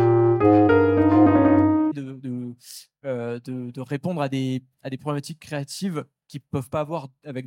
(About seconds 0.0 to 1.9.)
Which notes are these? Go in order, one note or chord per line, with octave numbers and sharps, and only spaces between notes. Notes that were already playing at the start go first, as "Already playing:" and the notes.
Already playing: A#2 G4
G#2 G#4
G2 A#4
D#4
G#2 F4
G2 D#4
C#4
G2 D#4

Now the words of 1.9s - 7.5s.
de, de, euh, de, de répondre à des, à des problématiques créatives qu'ils peuvent pas avoir avec